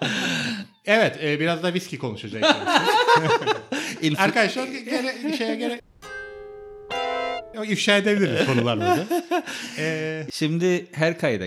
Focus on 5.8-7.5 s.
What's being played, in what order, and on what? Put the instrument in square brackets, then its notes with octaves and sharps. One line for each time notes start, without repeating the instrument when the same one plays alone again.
[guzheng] G4 G#4 C5
[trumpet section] C4 B4 [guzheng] E4 A4 [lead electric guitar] F5